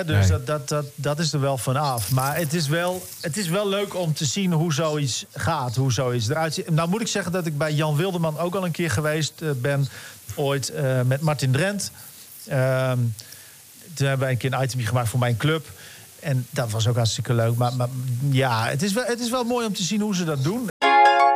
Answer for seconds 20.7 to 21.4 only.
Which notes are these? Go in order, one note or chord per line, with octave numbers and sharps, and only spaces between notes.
C#4 F4 G#4 C#5 F5
F5 G#5
C#6